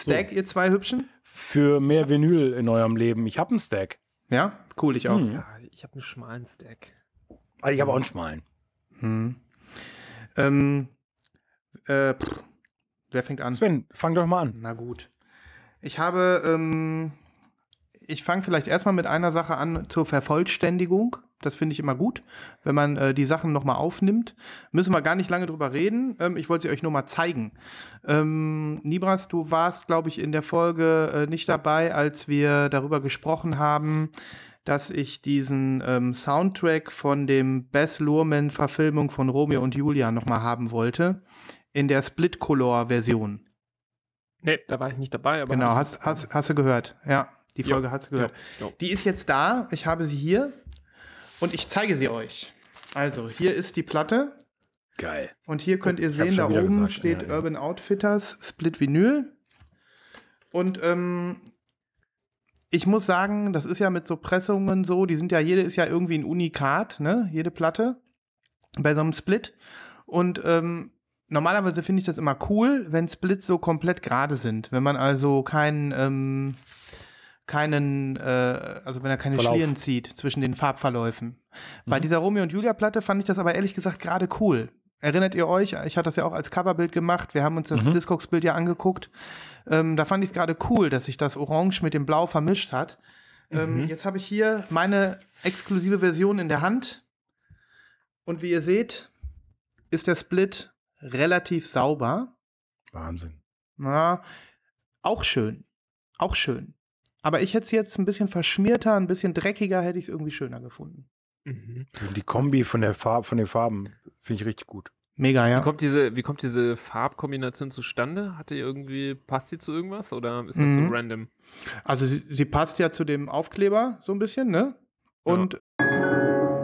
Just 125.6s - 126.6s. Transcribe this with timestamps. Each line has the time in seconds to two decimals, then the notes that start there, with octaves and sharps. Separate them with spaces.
125.79 C#3 G#6
125.92 F#3 G#6
126.03 F#6
126.12 C#3
126.27 C#4
126.42 C#3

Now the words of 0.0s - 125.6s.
Stack, ihr zwei Hübschen? Für mehr Vinyl in eurem Leben. Ich habe einen Stack. Ja, cool, ich auch. Hm. Ja, ich habe einen schmalen Stack. Ah, ich habe auch einen schmalen. Ähm, äh, pff, wer fängt an? Sven, fang doch mal an. Na gut. Ich habe, ähm, ich fange vielleicht erstmal mit einer Sache an zur Vervollständigung. Das finde ich immer gut, wenn man äh, die Sachen nochmal aufnimmt. Müssen wir gar nicht lange drüber reden. Ähm, ich wollte sie euch nur mal zeigen. Ähm, Nibras, du warst, glaube ich, in der Folge äh, nicht dabei, als wir darüber gesprochen haben, dass ich diesen ähm, Soundtrack von dem Bess Luhrmann-Verfilmung von Romeo und Julia nochmal haben wollte. In der Split-Color-Version. Nee, da war ich nicht dabei, aber. Genau, hast, hast, hast du gehört. Ja, die Ja, Folge hast du gehört. ja, ja. Die ist jetzt da. Ich habe sie hier und ich zeige sie euch. Also, hier ist die Platte Geil. und hier könnt ihr Ich sehen, da oben gesagt, steht ja, ja. Urban Outfitters Split Vinyl. Und ähm, ich muss sagen, das ist ja mit so Pressungen so, die sind ja, jede ist ja irgendwie ein Unikat, ne? Jede Platte bei so einem Split. Und ähm, normalerweise finde ich das immer cool, wenn Splits so komplett gerade sind. Wenn man also keinen, ähm, keinen, äh, also wenn er keine Verlauf. Schlieren zieht zwischen den Farbverläufen. Bei dieser Romeo und Julia Platte fand ich das aber ehrlich gesagt gerade cool. Erinnert ihr euch? Ich hatte das ja auch als Coverbild gemacht. Wir haben uns das Discogs-Bild ja angeguckt. Ähm, da fand ich es gerade cool, dass sich das Orange mit dem Blau vermischt hat. Ähm, jetzt habe ich hier meine exklusive Version in der Hand. Und wie ihr seht, ist der Split relativ sauber. Wahnsinn. Na, auch schön. Auch schön. Aber ich hätte es jetzt ein bisschen verschmierter, ein bisschen dreckiger, hätte ich es irgendwie schöner gefunden. Mhm. Die Kombi von der Farbe, von den Farben finde ich richtig gut. Mega, Wie, ja. kommt diese, wie kommt diese Farbkombination zustande? Hat die irgendwie, passt die zu irgendwas oder ist das Mhm. so random? Also sie, sie passt ja zu dem Aufkleber so ein bisschen, ne? Und